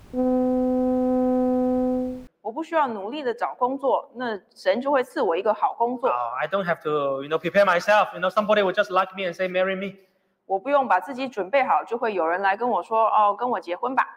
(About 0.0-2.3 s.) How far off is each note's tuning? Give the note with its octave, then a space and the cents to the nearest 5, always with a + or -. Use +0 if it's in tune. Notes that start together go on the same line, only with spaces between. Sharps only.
B3 +45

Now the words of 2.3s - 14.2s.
我不需要努力的找工作，那神就会赐我一个好工作。Oh, I don't have to, you know, prepare myself. You know, somebody will just like me and say, marry me. 我不用把自己准备好，就会有人来跟我说：“哦，跟我结婚吧。